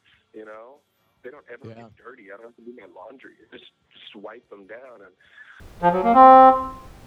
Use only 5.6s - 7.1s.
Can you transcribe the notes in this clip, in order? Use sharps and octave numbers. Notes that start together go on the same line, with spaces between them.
F3
F#3
A#3
C4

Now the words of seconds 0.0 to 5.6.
You know, they don't ever Yeah. get dirty. I don't have to do my laundry. Just just wipe them down, and